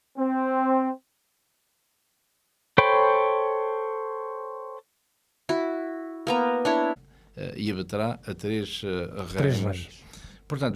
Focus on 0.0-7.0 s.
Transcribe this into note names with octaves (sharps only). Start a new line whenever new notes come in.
C4
A4 C5 C#5 G5 B5
E4 F#4
A#3 B3 A#5
D4 E4 C#5